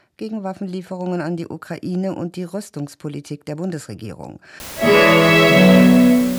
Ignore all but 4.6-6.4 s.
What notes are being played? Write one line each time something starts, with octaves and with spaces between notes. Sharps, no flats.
E3 G#3 D4 C#5 E5
D3 F#3 B3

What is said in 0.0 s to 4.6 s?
gegen Waffenlieferungen an die Ukraine und die Rüstungspolitik der Bundesregierung.